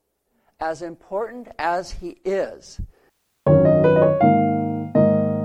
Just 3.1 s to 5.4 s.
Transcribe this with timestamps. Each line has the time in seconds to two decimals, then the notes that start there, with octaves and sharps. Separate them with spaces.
3.46 G#1 F#2 D#3 F#3 C#4 C#5
3.65 D#5
3.84 B4
3.96 D#5
4.02 C#5
4.21 G#2 D#3 A#3 F5
4.95 G#2 D#3 A#3 D#5